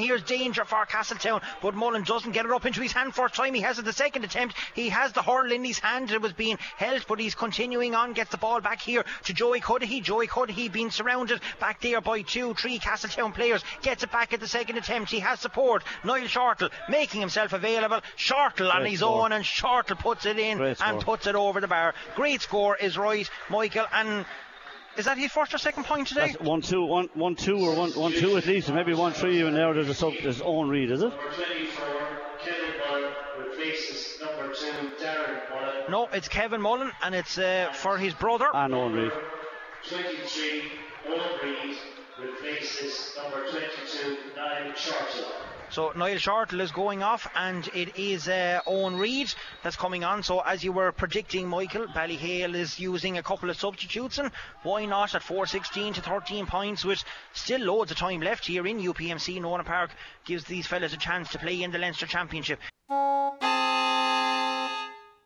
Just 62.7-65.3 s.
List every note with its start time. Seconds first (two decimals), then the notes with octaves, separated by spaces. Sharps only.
62.90 C#4
63.42 C4 G#4 A5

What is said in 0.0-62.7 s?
Here's danger for Castletown, but Mullen doesn't get it up into his hand first time. He has it the second attempt. He has the hurl in his hand. It was being held, but he's continuing on, gets the ball back here to Joey Cuddihy. Joey Cuddihy being surrounded back there by two, three Castletown players, gets it back at the second attempt. He has support. Niall Shortall making himself available. Shortall on his score. Own, and Shortall puts it in Great and score. puts it over the bar. Great score is right, Michael. And is that his first or second point today? That's one two one one two or one one two at least, or maybe one three even there. There's a sub, there's own read, is it? 24, Kevin Mullen replaces number 2, Darren No, it's Kevin Mullen, and it's uh, for his brother. And own read. 23, Owen Reed replaces number 22, Niall Shortall. So Niall Shortall is going off, and it is uh, Owen Reid that's coming on. So as you were predicting, Michael, Ballyhale is using a couple of substitutes, and why not at 4:16 to 13 points with still loads of time left here in UPMC Nowlan Park gives these fellas a chance to play in the Leinster Championship.